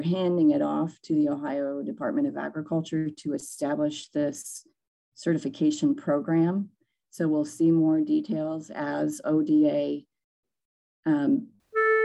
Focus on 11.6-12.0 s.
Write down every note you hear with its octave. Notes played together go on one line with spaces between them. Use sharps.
A4